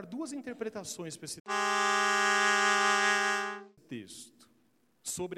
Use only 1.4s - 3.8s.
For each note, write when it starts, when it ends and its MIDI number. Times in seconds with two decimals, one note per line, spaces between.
1.49 3.69 56
1.49 3.69 67